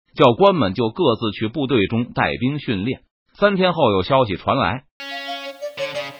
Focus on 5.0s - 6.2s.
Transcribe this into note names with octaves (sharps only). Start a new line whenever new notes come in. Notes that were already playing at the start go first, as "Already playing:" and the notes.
Already playing: C#4
F5
F5
C#5
D5
D3 C#5
C#3 D5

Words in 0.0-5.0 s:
教官们就各自去部队中带兵训练。三天后，有消息传来，